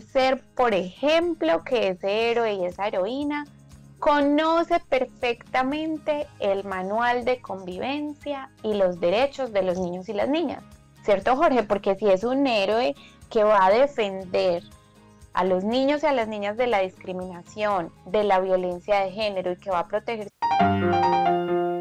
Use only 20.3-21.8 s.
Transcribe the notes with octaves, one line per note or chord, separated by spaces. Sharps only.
A#5
G5
G2 F5
F3
G5
F3 A#5
G5
F3 F5
F3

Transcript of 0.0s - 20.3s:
ser, por ejemplo, que ese héroe y esa heroína conoce perfectamente el manual de convivencia y los derechos de los niños y las niñas. ¿Cierto, Jorge? Porque si es un héroe que va a defender a los niños y a las niñas de la discriminación, de la violencia de género y que va a proteger